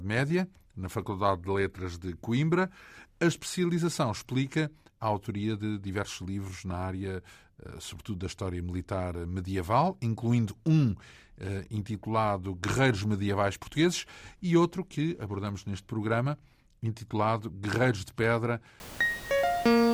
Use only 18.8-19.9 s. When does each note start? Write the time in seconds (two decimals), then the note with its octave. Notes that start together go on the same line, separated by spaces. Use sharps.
19.01 A#6
19.31 C#5
19.43 F5
19.65 A#3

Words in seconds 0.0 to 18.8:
Média na Faculdade de Letras de Coimbra. A especialização explica a autoria de diversos livros na área, eh, sobretudo da história militar medieval, incluindo um eh, intitulado Guerreiros Medievais Portugueses e outro que abordamos neste programa, intitulado Guerreiros de Pedra,